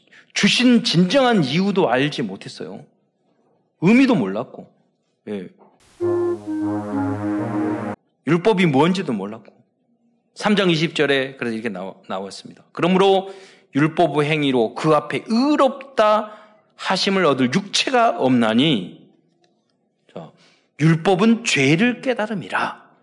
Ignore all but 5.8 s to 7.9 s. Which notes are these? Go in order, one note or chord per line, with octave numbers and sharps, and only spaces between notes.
G#2 F4
D#4
G#2
G#2 C#4
D#4
A#2
D#4